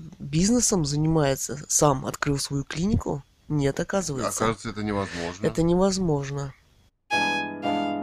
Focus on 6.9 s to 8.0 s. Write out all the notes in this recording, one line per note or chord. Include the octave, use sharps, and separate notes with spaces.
G2 E3 G#3 B3 D4 G#5
G2 E3 G#3 B3 D4 F5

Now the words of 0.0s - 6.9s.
бизнесом занимается, сам открыл свою клинику? Нет, оказывается. Оказывается, это невозможно. Это невозможно.